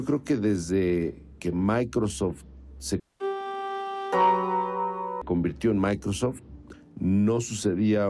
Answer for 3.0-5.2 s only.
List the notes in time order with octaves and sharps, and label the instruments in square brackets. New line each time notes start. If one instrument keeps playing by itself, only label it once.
[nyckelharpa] G4
[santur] F#3 B4 A#5